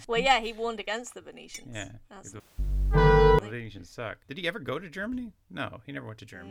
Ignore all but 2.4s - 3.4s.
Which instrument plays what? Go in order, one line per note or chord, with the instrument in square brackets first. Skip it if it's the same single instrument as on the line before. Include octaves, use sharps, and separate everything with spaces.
[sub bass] G1
[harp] D3 D#3 A#3 [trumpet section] G4 B4 [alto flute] A4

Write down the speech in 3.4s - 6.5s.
Venetians suck. Did he ever go to Germany? No, he never went to Germany.